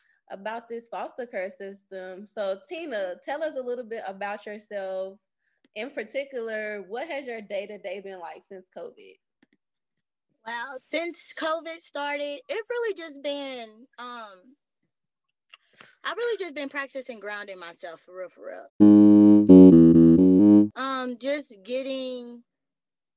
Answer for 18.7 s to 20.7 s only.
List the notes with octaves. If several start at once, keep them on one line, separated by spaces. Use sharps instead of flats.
G#2
F#2
E2
E2
F#2
G#2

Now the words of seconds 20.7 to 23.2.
Um, just getting